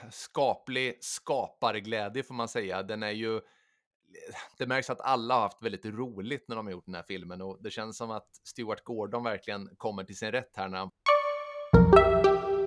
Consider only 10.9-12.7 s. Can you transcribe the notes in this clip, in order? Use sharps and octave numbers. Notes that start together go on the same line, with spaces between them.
D5 C#6
B1 F2 A#4
G4 E5
G4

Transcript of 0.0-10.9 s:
Skaplig skaparglädje får man säga. Den är ju... Eh, det märks att alla har haft väldigt roligt när de har gjort den här filmen och det känns som att Stuart Gordon verkligen kommer till sin rätt här när han